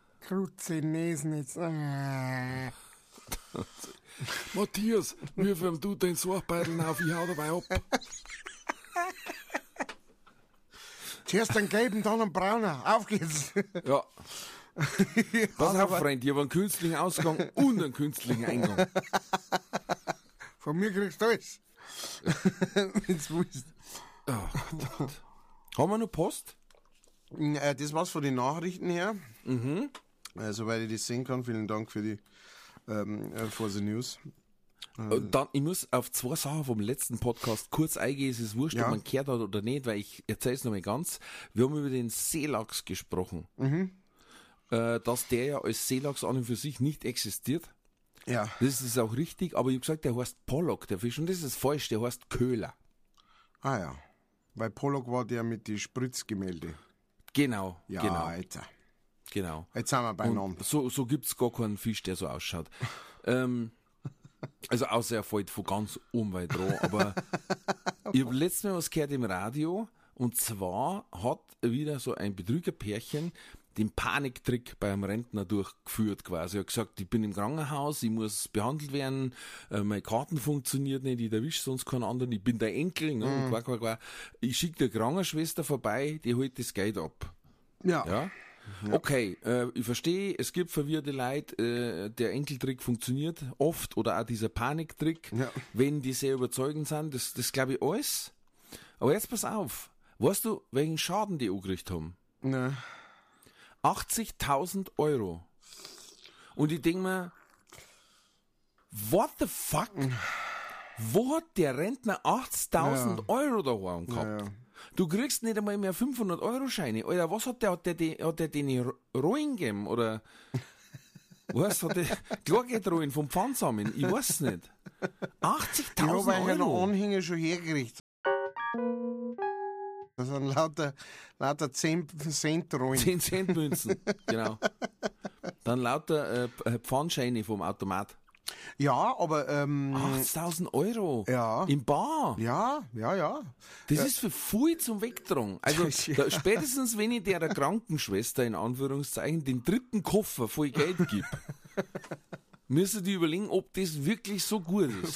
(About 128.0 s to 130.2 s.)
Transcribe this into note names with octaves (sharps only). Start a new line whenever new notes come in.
G4 C#5 A#5 F#6
A#5 D6 G#6
A#3 B4
G4 G#5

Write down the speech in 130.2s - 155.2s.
Das sind lauter, lauter 10 Cent Rollen. 10 Cent Münzen. genau. Dann lauter, äh, P- Pfandscheine vom Automat. Ja, aber, ähm, 80.000 Euro. Ja. Im Bar. ja, ja, ja. Das ist für viel zum Wegtragen. Also Ja. da, spätestens wenn ich der Krankenschwester in Anführungszeichen den dritten Koffer voll Geld gib, müssen die überlegen, ob das wirklich so gut ist.